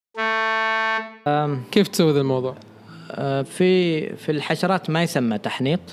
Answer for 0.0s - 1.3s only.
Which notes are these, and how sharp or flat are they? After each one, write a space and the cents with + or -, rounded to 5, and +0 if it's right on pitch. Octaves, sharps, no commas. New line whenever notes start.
A3 +15